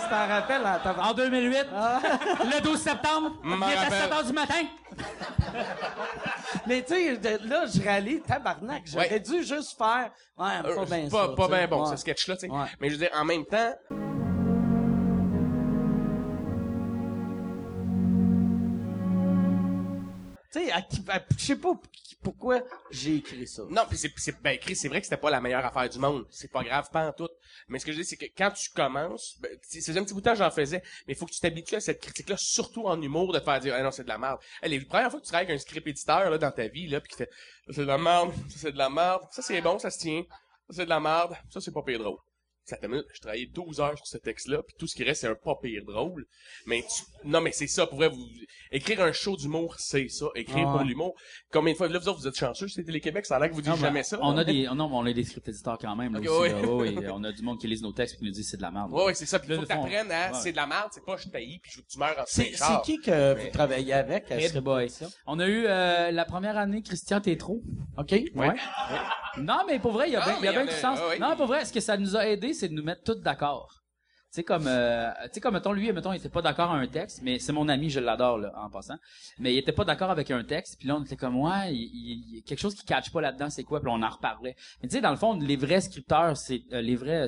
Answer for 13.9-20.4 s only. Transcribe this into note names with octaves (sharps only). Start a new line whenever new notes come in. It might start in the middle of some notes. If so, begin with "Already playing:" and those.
Already playing: D#3 G#3 C#4
F#1 F2 C#3 F#3 A#3
F1 F2 D#3 G#3 B3
G#2 F#3 A#3 C#4
G#1 F#2 C#3 F#3 A#3
G#2 F#3 C#4